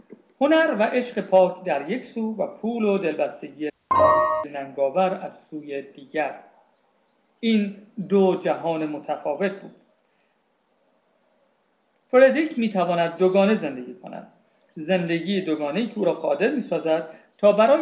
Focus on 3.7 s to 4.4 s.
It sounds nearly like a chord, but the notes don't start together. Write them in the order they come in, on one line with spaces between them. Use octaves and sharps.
C6 A#5 D#5 C#6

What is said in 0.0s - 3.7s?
هنر و عشق پاک در یک سو و پول و دلبستگی